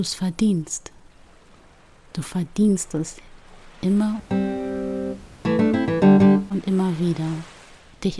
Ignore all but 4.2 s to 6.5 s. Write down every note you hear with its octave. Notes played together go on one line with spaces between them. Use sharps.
G3 C4
E3 A3
A3 D4
C4 E4
E3
D3 G3
D3 G3